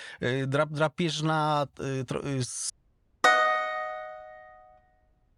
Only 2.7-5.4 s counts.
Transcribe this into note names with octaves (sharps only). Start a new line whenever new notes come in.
D#5 F#5